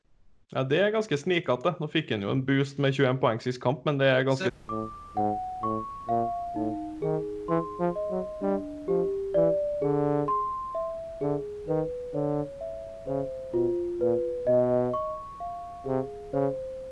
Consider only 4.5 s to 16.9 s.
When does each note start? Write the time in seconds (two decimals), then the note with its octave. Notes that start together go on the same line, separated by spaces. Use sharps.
4.69 A2 D6
5.16 G#2 F#5
5.63 A2 C#6
6.09 A#2 F5
6.55 A2 D#4
7.02 D#3 G#4
7.48 E3 C6
7.79 F3
7.96 D#5
8.11 F#3
8.42 G3 D4
8.88 F3 G4
9.34 E3 D5
9.82 D3 G#4
10.28 C6
10.75 E5
11.21 D3 G#4
11.68 D#3 B4
12.14 D3 C#5
12.61 E5
13.07 C#3 C5
13.53 B2 F4
14.00 A#2 B4
14.47 B2 D#5
14.93 C#6
15.40 F5
15.86 C3 G#4
16.33 C#3 C5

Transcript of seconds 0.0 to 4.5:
Ja, Det er ganske snikete. Nå fikk han jo en boost med 21 poeng sist kamp, men det er ganske